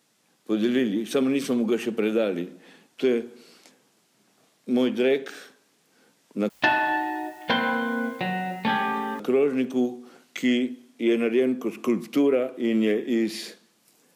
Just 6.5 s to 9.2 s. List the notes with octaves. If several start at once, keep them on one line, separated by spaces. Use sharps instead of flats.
D#4 F#4 A5
A#3 C4 E4 B4 G5 C6
F#3
A3 C#4 G4 G#4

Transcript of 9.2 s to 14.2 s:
krožniku, ki je narejen kot skulptura in je iz